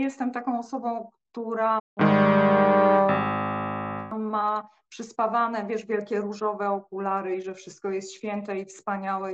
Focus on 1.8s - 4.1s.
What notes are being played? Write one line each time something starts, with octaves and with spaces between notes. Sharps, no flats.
G#2 D#3 G3 G#3
G#1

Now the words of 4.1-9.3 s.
ma przyspawane, wiesz, wielkie różowe okulary i że wszystko jest święte i wspaniałe